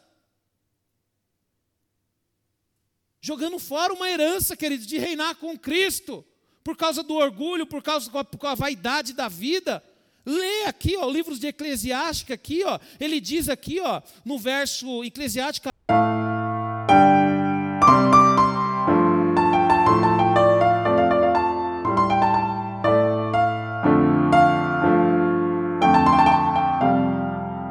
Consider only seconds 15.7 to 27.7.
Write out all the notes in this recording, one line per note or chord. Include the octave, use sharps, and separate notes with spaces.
A2 A3 F5
G2 D3 G3 G5
D6
C3 G3 C6
D6
C6
G2 F3 A3
A5
G5
A5
A2 F3 A3 C6
A5
G5
D5
F5
F2 F3 A3 D5
F5
D5
F5
A5
A2 G3 C6
C6
G5
A5
A5
A2 A3 D5
F5
F2 D3 F3 A3
F5
G2 F3 A3
F2 D3 A3 G5
A5
C6
G5
A5
G5
A5
G5
F2 C3 G3 F5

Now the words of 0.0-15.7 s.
Jogando fora uma herança, queridos, de reinar com Cristo, por causa do orgulho, por causa da vaidade da vida. Lê aqui, ó, livros de Eclesiástica aqui, ó, ele diz aqui, ó, no verso Eclesiástica